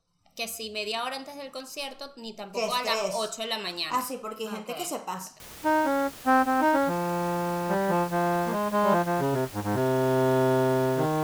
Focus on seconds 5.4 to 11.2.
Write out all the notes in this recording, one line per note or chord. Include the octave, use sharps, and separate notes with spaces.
D#4
C#4
C4
C4
D#4
C#4
F3
G3
F3
F3
A#3
G#3
G#3
G3
F3
F3
C#3
C3
G#2
G#2
C3
D#3